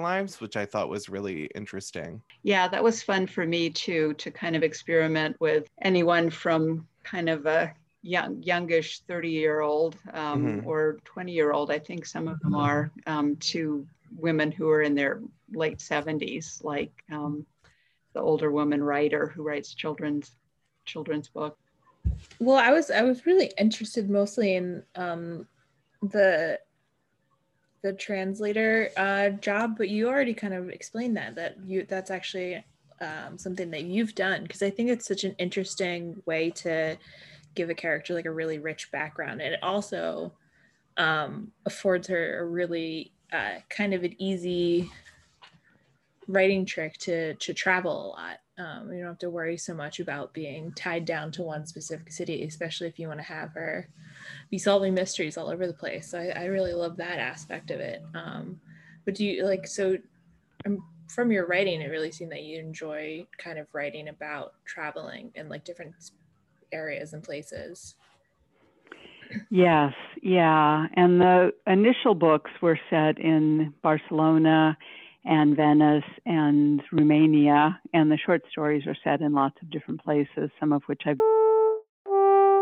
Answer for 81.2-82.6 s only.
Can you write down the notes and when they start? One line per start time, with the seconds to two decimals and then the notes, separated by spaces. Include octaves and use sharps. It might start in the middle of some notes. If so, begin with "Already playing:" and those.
Already playing: A4
82.08 G4